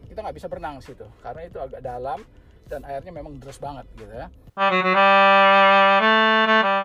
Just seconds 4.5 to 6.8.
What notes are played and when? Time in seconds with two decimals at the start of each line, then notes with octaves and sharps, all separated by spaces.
4.59 G3
4.70 F#3
4.82 F#3
4.94 G3
6.00 A3
6.47 A3
6.63 G3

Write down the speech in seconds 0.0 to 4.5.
Kita nggak bisa berenang situ karena itu agak dalam dan airnya memang deras banget gitu ya.